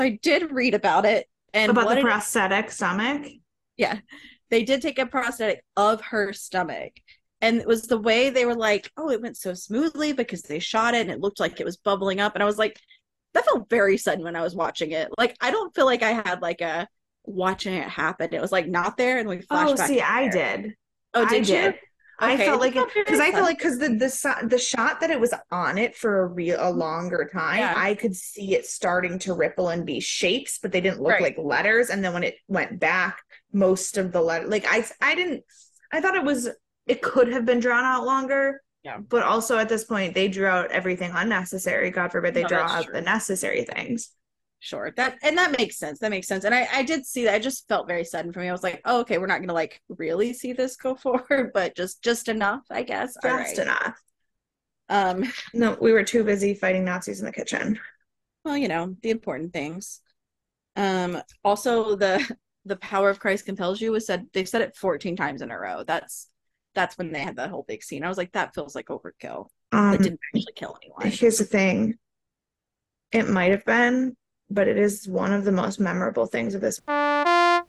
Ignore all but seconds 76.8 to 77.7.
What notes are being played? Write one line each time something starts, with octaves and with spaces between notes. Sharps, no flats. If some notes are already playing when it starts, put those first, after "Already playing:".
D4
F4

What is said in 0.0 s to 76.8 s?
I did read about it and About the it- prosthetic stomach. Yeah. They did take a prosthetic of her stomach. And it was the way they were like, oh, it went so smoothly because they shot it and it looked like it was bubbling up. And I was like, that felt very sudden when I was watching it. Like, I don't feel like I had like a watching it happen. It was like not there, and we oh, flashed Oh, back. see, to I there. did. Oh, I did you? did. I felt like because I felt like because the the the shot that it was on it for a real a mm-hmm. longer time, Yeah. I could see it starting to ripple and be shapes, but they didn't look Right. like letters. And then when it went back, most of the letter like I I didn't I thought it was it could have been drawn out longer. Yeah. But also at this point, they drew out everything unnecessary. God forbid they No, draw out true. the necessary things. Sure. That and that makes sense. That makes sense. And I, I did see that. I just felt very sudden for me. I was like, oh, okay, we're not gonna like really see this go forward, but just just enough, I guess. Just right. enough. Um, No, we were too busy fighting Nazis in the kitchen. well, you know, the important things. Um, also the the power of Christ compels you was said they've said it 14 times in a row. That's that's when they had that whole big scene. I was like, that feels like overkill. Um, It didn't actually kill anyone. Here's the thing. It might have been, but it is one of the most memorable things of this